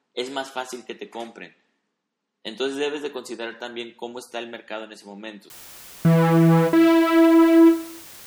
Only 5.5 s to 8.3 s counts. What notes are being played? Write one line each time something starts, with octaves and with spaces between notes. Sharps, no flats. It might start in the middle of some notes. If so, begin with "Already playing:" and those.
E3
E4